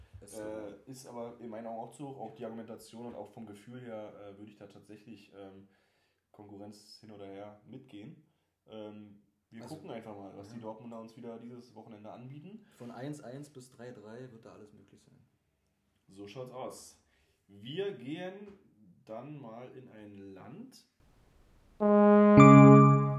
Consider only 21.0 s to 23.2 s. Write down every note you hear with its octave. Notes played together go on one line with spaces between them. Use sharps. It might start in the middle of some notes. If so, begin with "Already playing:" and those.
G#3
C#3 D6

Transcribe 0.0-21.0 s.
Ist so Äh, hoch. ist aber in meinen Augen auch zu hoch. Auch die Argumentation und auch vom Gefühl her äh, würde ich da tatsächlich ähm, Konkurrenz hin oder her mitgehen. Ähm, wir Also, gucken einfach mal, was die Dortmunder uns wieder dieses Wochenende anbieten. Von 1,1 bis 3,3 wird da alles möglich sein. So schaut's aus. Wir gehen dann mal in ein Land.